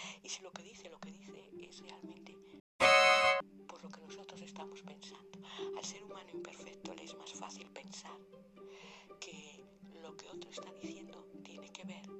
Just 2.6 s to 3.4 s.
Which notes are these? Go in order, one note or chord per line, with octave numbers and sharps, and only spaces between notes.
C#5 D#5 F#5 C6 D#6 E6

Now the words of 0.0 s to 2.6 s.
y si lo que dice, lo que dice es realmente